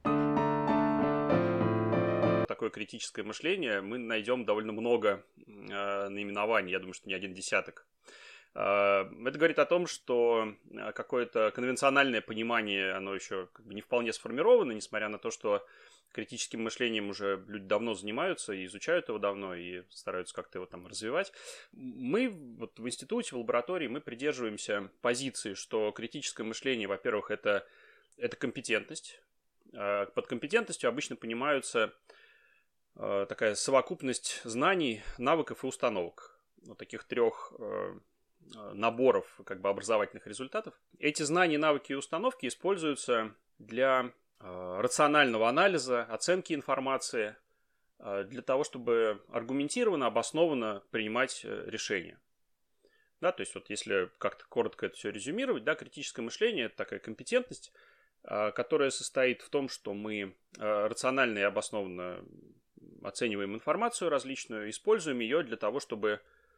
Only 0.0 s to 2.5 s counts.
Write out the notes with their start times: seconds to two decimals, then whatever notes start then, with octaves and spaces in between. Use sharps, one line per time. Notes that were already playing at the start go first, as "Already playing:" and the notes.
0.05 D3 A3 D4 D#6
0.37 D3 A3 D4 A#5
0.67 D3 A3 D4 A5
0.99 D3 A3 D4
1.30 A2 F3 C4 D5
1.61 A2 F3 C4
1.92 A2 F3 C4 D5
2.08 D#5
2.23 A2 F3 C4 D5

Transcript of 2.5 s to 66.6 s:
такое критическое мышление, мы найдем довольно много наименований, я думаю, что не один десяток. Это говорит о том, что какое-то конвенциональное понимание, оно еще как бы не вполне сформировано, несмотря на то, что критическим мышлением уже люди давно занимаются и изучают его давно и стараются как-то его там развивать. Мы вот в институте, в лаборатории, мы придерживаемся позиции, что критическое мышление, во-первых, это, это компетентность. А под компетентностью обычно понимаются такая совокупность знаний, навыков и установок. Вот таких трех наборов как бы образовательных результатов. Эти знания, навыки и установки используются для Э, рационального анализа, оценки информации, э, для того, чтобы аргументированно, обоснованно принимать э, решения. Да, то есть вот если как-то коротко это все резюмировать, да, критическое мышление– это такая компетентность, которая состоит в том, что мы рационально и обоснованно оцениваем информацию различную, используем ее для того, чтобы